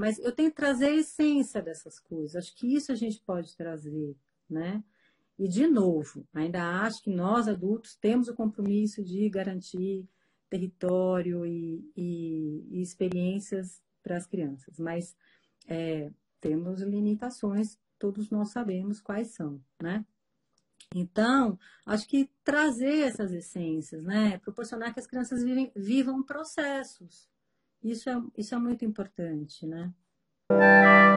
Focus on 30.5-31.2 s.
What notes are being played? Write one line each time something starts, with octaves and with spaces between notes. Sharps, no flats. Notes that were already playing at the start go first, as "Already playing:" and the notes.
Already playing: G2 E3 G3
G5 A5
D5 E5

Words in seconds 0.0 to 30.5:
Mas eu tenho que trazer a essência dessas coisas. Acho que isso a gente pode trazer, né? E, de novo, ainda acho que nós, adultos, temos o compromisso de garantir território e, e, e experiências para as crianças, mas é, temos limitações, todos nós sabemos quais são, né? Então, acho que trazer essas essências, né? Proporcionar que as crianças vivem, vivam processos. Isso é, isso é muito importante, né?